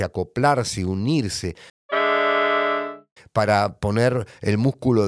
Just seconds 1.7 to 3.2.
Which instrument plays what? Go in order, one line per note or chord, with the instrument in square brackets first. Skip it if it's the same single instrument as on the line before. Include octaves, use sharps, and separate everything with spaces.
[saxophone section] D3 G#3 D5 E5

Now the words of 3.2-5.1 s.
para poner el músculo